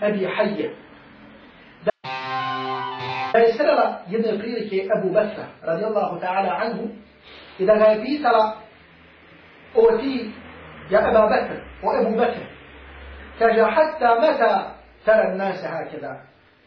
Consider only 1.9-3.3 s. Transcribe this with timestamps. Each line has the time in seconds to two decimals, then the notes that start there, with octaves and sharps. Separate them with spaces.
2.04 C3 G5
2.39 F#5
2.57 G5
2.65 C6
2.74 B5
2.91 A5
3.00 B2
3.08 C3 G5